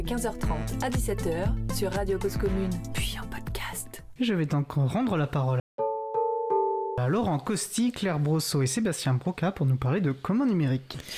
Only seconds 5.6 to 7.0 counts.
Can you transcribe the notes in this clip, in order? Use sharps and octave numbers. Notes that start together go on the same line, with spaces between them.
A4 C#5 A5
A4 A#4 A5
G4 A4 A5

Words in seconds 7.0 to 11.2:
à Laurent Costi, Claire Brosseau et Sébastien Broca pour nous parler de commun numérique.